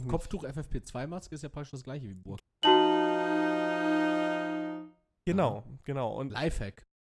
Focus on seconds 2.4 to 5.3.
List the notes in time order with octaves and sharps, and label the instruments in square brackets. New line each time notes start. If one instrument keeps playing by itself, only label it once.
[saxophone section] F3 D#4 [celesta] F#4 A5 F#7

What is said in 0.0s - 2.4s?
Kopftuch FFP2-Maske ist ja praktisch das gleiche wie Burka.